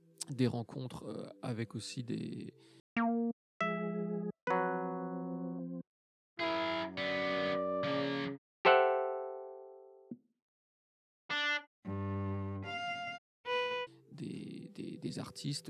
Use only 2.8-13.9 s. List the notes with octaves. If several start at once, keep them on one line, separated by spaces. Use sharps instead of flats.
A#3
F3 G#3 G#4 E5
F3 F#3 C4 B4
F#2 E4 G#4 A#4
D3 B3 D5
C#3 F3 A#3
G4 A4 C5 E5 F#5
D4
G2
F5
B4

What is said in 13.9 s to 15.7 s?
des, des- artistes.